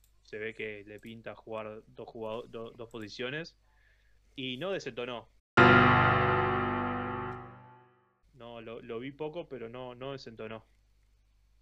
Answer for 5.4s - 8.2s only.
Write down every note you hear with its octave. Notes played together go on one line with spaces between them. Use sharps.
G1 B2 F4 F6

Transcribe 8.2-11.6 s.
No, lo, vi poco, pero no, no desentonó.